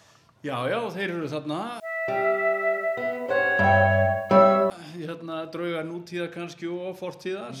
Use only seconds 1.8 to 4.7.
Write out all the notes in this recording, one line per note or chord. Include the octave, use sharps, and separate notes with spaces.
E5
G3
B3
G2 C5 C#5 F#5
G2 E5 G5
G3 C#5 E5 E6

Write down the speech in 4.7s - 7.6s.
hérna, draugar nútíðar kannski og fortíðar mm -hmm.